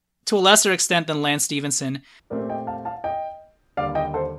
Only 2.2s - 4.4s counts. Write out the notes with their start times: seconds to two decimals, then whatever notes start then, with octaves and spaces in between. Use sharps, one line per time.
2.30 A#2 A3 C4 G4 A#4 D5
2.49 D#5 G5
2.67 F5 A5
2.85 F5 A5
3.04 D#5 G5
3.77 D#2 D3 G3 D5 F5
3.95 D#5 G5
4.14 A4 C5